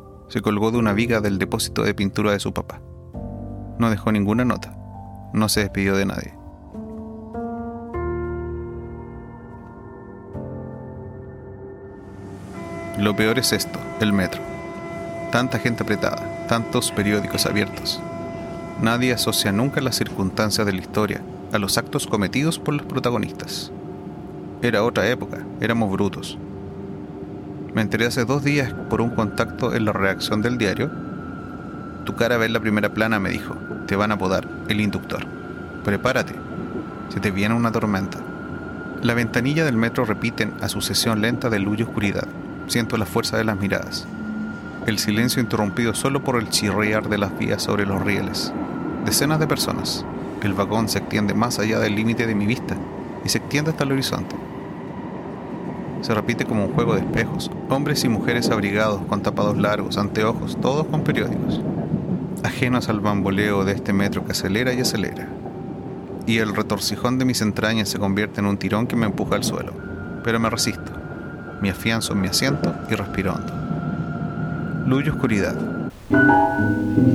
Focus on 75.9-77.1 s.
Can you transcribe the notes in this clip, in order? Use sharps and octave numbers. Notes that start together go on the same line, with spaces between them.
C3 D4 G4 E5 F#6
G#5 A#5
G#2 B3
B2 E3 C4